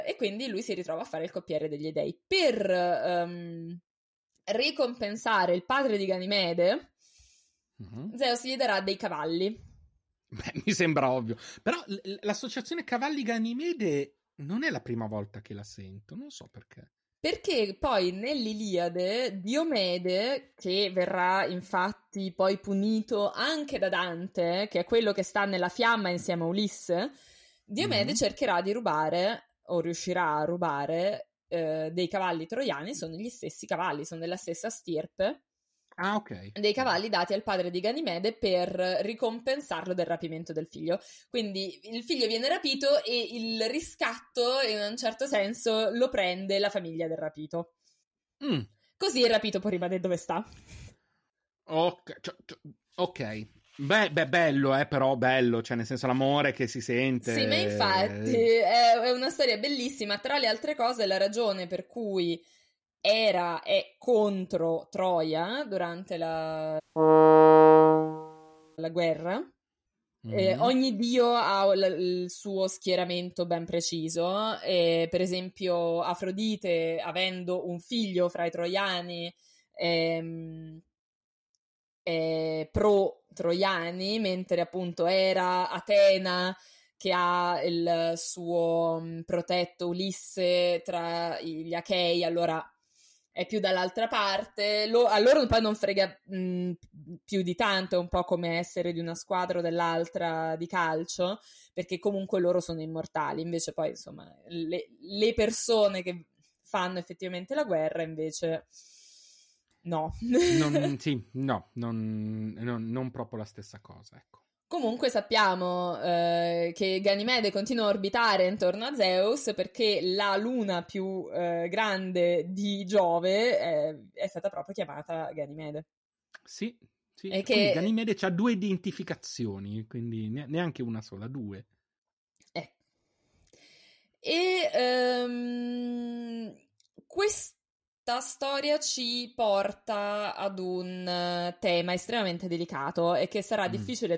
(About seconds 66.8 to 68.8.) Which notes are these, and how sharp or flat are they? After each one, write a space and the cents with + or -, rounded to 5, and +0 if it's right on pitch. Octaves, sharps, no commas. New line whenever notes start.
D#3 +20